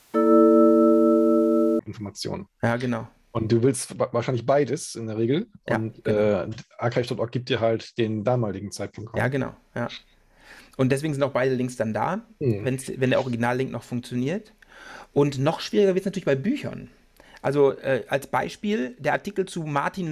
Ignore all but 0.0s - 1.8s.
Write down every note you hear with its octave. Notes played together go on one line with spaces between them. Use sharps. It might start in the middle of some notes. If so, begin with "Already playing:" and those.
A#3 E4 A4 D5 E6